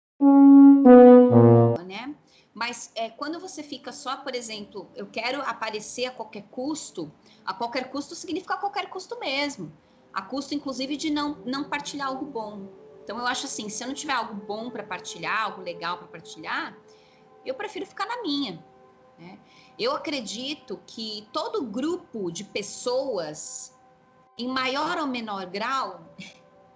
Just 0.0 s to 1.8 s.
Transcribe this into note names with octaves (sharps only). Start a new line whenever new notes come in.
C#4
B3
A#2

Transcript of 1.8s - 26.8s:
né? Mas é, quando você fica só, por exemplo, eu quero aparecer a qualquer custo, a qualquer custo significa a qualquer custo mesmo. A custo, inclusive, de não, não partilhar algo bom. Então, eu acho assim: se eu não tiver algo bom para partilhar, algo legal para partilhar, eu prefiro ficar na minha. Né? Eu acredito que todo grupo de pessoas, em maior ou menor grau,